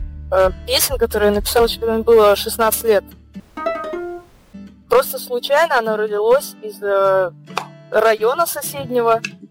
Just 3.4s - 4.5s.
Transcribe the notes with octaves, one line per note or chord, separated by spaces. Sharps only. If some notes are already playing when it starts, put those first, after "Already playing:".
D#4
E5
D#4
D#5
F4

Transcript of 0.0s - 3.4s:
э, песен, которые я написала, когда мне было 16 лет.